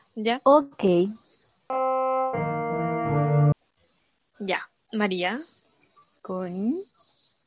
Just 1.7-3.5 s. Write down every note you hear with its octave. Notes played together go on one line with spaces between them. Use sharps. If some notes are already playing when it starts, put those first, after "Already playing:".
Already playing: C4
D#3 A#3
E3
D3